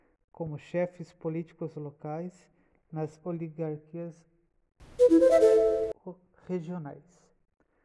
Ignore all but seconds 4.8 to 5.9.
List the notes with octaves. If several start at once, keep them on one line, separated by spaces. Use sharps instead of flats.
B4
E4
C5
E5
A4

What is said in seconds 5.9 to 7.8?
regionais.